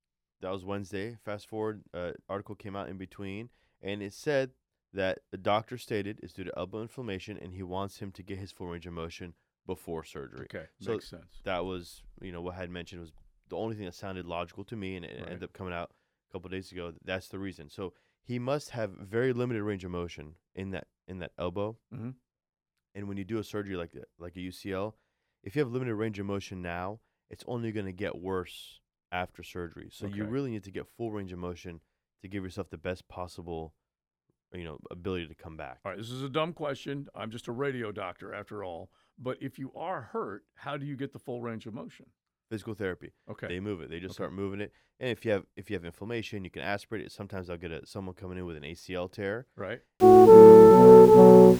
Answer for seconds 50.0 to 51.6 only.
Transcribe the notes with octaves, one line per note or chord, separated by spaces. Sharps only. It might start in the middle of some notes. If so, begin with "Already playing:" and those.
Already playing: A2 F#4
A2 F#3 A4
B2 F#3
B2 F#3 A4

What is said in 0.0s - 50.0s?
that was Wednesday. Fast forward, uh, article came out in between, and it said that the doctor stated is due to elbow inflammation, and he wants him to get his full range of motion before surgery. okay, so makes sense. That was, you know, what I had mentioned was the only thing that sounded logical to me, and it Right. ended up coming out a couple days ago. That's the reason. So he must have very limited range of motion in that in that elbow, hmm and when you do a surgery like that, like a UCL, if you have limited range of motion now, it's only going to get worse after surgery. So you really need to get full range of motion to give yourself the best possible, you know, ability to come back. All right, this is a dumb question. I'm just a radio doctor after all. But if you are hurt, how do you get the full range of motion? Physical therapy. Okay. They move it. They just Okay. start moving it. And if you have if you have inflammation, you can aspirate it. Sometimes I'll get a, someone coming in with an ACL tear right?